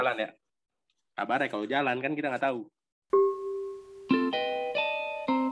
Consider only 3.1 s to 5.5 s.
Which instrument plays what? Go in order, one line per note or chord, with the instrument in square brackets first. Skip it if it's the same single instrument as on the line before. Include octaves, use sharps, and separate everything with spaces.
[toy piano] G4
[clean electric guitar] C4 F4 A4
B4 D#5 G5
D5 D#5 A5
[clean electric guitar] C4 C5 [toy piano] A#5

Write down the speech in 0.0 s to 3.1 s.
jalan ya. Kabarnya kalau jalan kan kita nggak tahu.